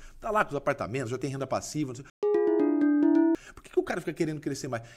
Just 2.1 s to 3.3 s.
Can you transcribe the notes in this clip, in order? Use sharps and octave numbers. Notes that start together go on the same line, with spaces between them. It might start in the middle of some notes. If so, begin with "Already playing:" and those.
G#4
F4
E4
D4
D4
E4
E4